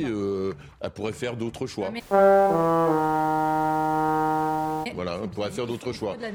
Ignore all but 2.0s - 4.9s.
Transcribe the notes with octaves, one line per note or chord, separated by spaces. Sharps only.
G3
E3
D#3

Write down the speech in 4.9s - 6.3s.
voilà, elle pourrait faire d'autres choix.